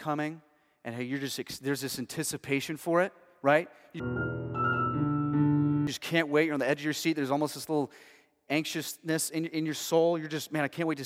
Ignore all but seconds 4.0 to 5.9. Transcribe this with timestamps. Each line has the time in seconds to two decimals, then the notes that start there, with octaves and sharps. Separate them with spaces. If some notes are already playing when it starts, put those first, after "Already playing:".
Already playing: E2 B2 F6
4.16 E2 F6
4.55 B2 E6
4.64 F6
4.73 E6
4.94 D3
5.33 D3